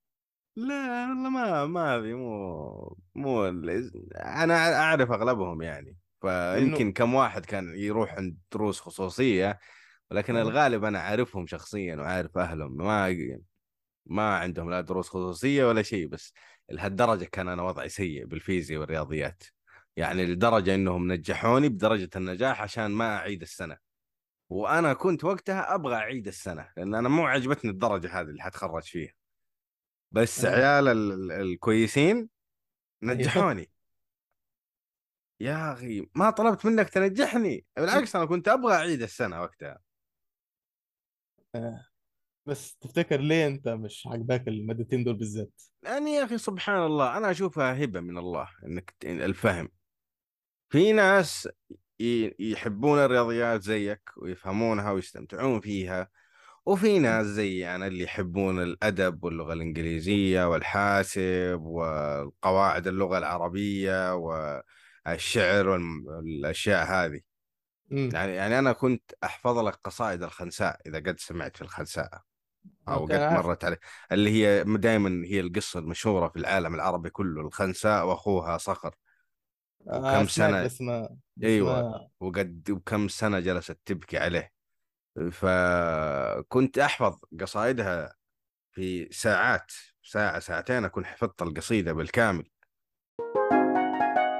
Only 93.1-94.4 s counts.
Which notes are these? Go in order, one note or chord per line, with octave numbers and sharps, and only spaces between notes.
A#4
G#4 C5
C4 D#4 F#4 F5 G#5
F#5 A#5
A#5
F5 G#5
D#5 F#5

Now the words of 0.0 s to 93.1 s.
لا والله ما ما في مو مو ال- أنا أعرف أغلبهم يعني. فيمكن كم واحد كان يروح عند دروس خصوصية ولكن آه. الغالب أنا عارفهم شخصيا وعارف أهلهم. ما ما عندهم لا دروس خصوصية ولا شيء بس لهالدرجة كان أنا وضعي سيء بالفيزياء والرياضيات. يعني لدرجة إنهم نجحوني بدرجة النجاح عشان ما أعيد السنة. وأنا كنت وقتها أبغى أعيد السنة لأن أنا مو عجبتني الدرجة هذه اللي حتخرج فيها. بس آه. عيال ال- ال- الكويسين أيوه نجحوني. يا أخي ما طلبت منك تنجحني. بالعكس أنا كنت أبغى أعيد السنة وقتها. آه. بس تفتكر ليه أنت مش عاجباك المادتين دول بالذات؟ لاني يا أخي سبحان الله أنا أشوفها هبة من الله إنك الفهم. في ناس يحبون الرياضيات زيك ويفهمونها ويستمتعون فيها. وفي ناس زي أنا اللي يحبون الأدب واللغة الإنجليزية والحاسب والقواعد اللغة العربية والشعر والاشياء هذه. يعني يعني أنا كنت أحفظ لك قصائد الخنساء إذا قد سمعت في الخنساء أنا قد مرت عليه اللي هي دائما هي القصة المشهورة في العالم العربي كله الخنساء وأخوها صخر آه وكم ما بس أيوه. وقد وكم سنة جلست تبكي عليه. فكنت أحفظ قصائدها في ساعات ساعة ساعتين أكون حفظت القصيدة بالكامل.